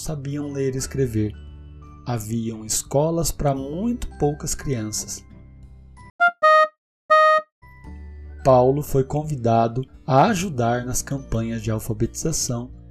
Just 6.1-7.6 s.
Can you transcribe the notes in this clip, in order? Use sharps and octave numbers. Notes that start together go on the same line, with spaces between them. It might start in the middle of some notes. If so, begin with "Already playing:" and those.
F5
D#5
D#5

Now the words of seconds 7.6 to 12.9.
Paulo foi convidado a ajudar nas campanhas de alfabetização